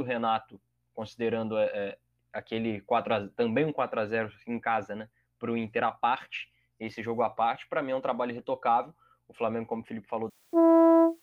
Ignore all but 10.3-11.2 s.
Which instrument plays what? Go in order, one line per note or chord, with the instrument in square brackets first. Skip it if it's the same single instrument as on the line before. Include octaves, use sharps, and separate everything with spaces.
[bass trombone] E4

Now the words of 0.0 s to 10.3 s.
Renato, considerando é, aquele 4 a, também um 4 a 0 em casa, né, para o Inter à parte, esse jogo à parte, para mim é um trabalho retocável. O Flamengo, como o Felipe falou,